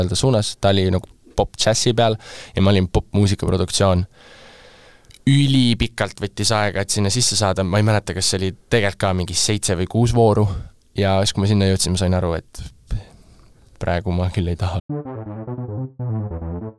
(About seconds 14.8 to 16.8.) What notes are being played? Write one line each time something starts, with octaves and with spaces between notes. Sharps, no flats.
D3
C3
A2
G#2
A2
B2
B2
G#2
C3
B2
A2
G#2
E2
E2
F2
A2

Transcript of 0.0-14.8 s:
öelda, suunas, ta oli nagu pop-džässi peal ja ma olin popmuusika produktsioon ülipikalt võttis aega, et sinna sisse saada, ma ei mäleta, kas see oli tegelikult ka mingi seitse või kuus vooru. Ja siis, kui ma sinna jõudsin, ma sain aru, et praegu ma küll ei taha